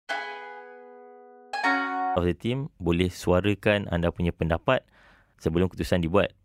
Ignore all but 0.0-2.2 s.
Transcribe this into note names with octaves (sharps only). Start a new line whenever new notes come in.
B3 F4 G#4 G#5
G#5
C#4 F#4 A#5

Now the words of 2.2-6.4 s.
of the team boleh suarakan anda punya pendapat sebelum keputusan dibuat.